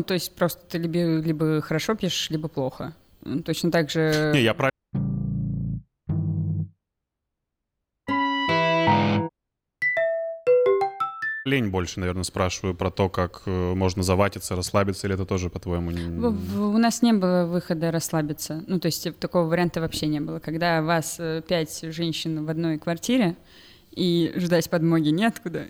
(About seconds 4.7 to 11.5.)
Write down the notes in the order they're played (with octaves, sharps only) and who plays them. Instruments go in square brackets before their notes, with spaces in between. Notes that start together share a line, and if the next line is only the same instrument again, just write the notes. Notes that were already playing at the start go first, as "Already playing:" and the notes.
[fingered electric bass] A1 C#3 G3
G2 D#3 E3
[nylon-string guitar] C#4 [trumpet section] B5
[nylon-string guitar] E3 [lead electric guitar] E4 [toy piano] G4
[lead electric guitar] G#2 D3 [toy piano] F5 G5 A#5
[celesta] B6
E5
B4
G4
G5
E6
A6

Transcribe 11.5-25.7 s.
лень больше, наверное, спрашиваю, про то, как э, можно заватиться, расслабиться, или это тоже, по-твоему, не... У нас не было выхода расслабиться. Ну, то есть такого варианта вообще не было. Когда вас э, пять женщин в одной квартире, и ждать подмоги неоткуда.